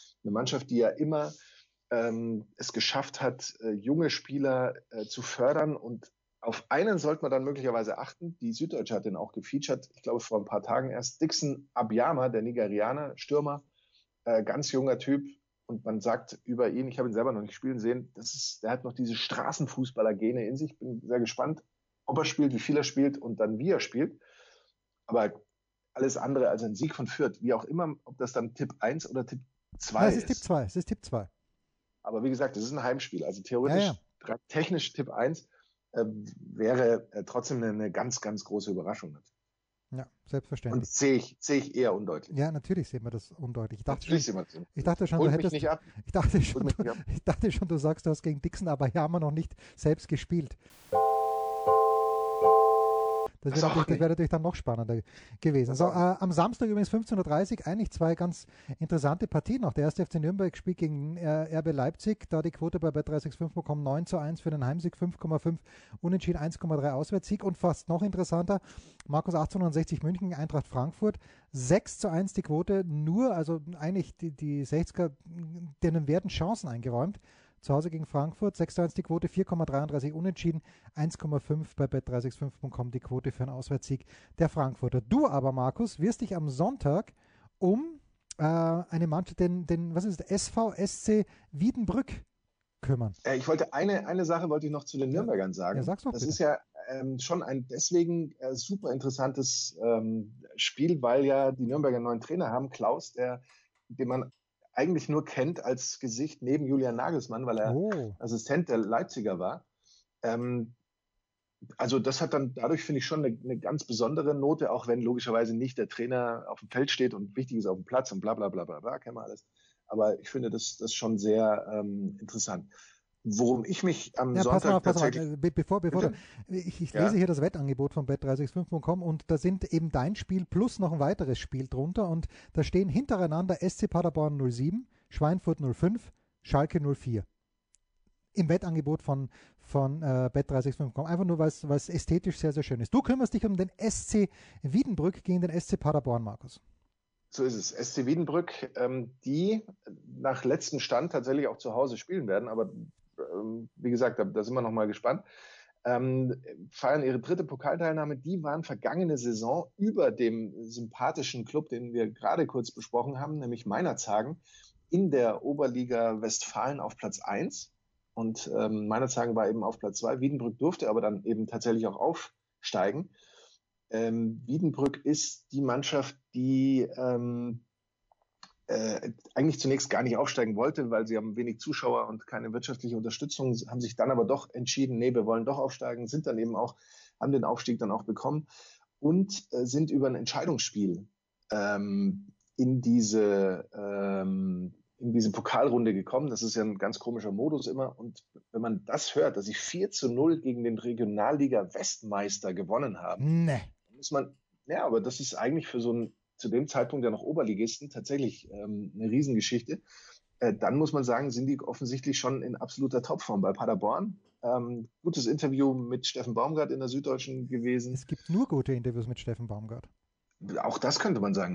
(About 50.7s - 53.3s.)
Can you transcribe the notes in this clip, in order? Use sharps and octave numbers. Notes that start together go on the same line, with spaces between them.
A4 C5 E5 G5 C6
A4 C5 E5 G5 C6
A4 C5 E5 G5 C6